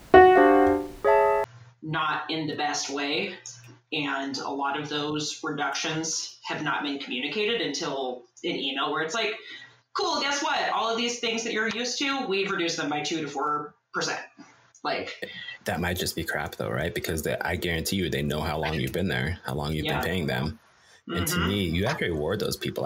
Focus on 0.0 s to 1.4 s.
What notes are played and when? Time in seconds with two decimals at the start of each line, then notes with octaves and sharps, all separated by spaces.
0.14 F#4
0.36 D4 G4 C5 F5
1.05 G#4 C#5 E5 A5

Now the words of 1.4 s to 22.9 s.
not in the best way. And a lot of those reductions have not been communicated until an email where it's like, cool, guess what? All of these things that you're used to, we've reduced them by two to four percent. Like, That might just be crap, though, right? Because they, I guarantee you, they know how long you've been there, how long you've Yeah. been paying them. And to mhm. me, you have to reward those people.